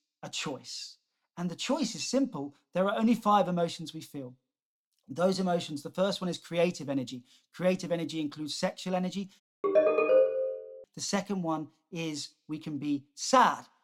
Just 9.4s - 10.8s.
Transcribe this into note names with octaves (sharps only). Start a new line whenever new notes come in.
G4
D#5
A4
A4
C5